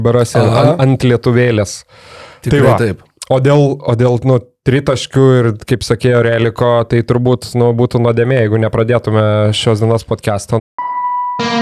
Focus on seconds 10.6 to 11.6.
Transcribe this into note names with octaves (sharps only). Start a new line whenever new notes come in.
B5
A#3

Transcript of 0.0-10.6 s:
berasi ant, ant lietuvėlės. Tikrai va. taip. O dėl, o dėl nu, tritaškių ir, kaip sakėjo Reliko, tai turbūt nu, būtų nuodėmė, jeigu nepradėtume šios dienos podcast'o